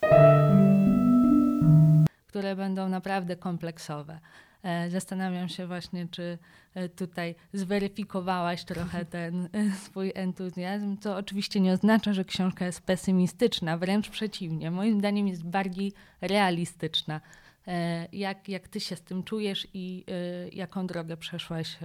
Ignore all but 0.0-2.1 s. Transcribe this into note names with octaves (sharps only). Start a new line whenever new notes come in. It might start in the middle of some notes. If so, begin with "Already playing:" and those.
D#5
D3 E5
G3
B3
D4
D#3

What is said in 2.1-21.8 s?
które będą naprawdę kompleksowe. E, zastanawiam się właśnie, czy e, tutaj zweryfikowałaś trochę ten e, swój entuzjazm, co oczywiście nie oznacza, że książka jest pesymistyczna, wręcz przeciwnie. Moim zdaniem jest bardziej realistyczna. Jak, jak ty się z tym czujesz i jaką drogę przeszłaś